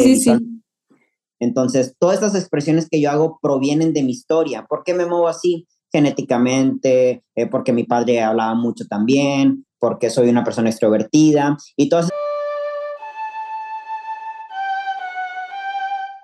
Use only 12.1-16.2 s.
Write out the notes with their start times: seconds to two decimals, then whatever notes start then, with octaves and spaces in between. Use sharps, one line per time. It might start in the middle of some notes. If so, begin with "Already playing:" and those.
Already playing: D5
12.99 A5
13.50 A5
14.51 G5
15.02 F#5
15.53 G5